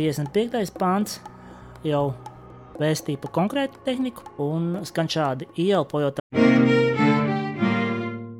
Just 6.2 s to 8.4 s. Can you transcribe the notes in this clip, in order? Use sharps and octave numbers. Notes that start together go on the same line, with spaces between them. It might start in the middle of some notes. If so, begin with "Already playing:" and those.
C3 D#3 A#3 A#4
A#4
D3 A3 A4
G4
A2 G3 A#3 F4